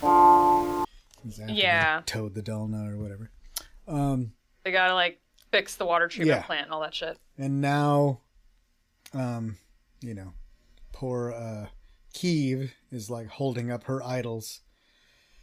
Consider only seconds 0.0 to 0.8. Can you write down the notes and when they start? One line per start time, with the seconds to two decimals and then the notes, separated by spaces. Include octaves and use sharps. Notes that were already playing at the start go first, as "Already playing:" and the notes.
0.02 D3 F3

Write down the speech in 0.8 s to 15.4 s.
Yeah. Towed the Dalna or whatever. Um. They gotta like fix the water treatment Yeah. plant and all that shit. and now um you know poor uh Keeve is like holding up her idols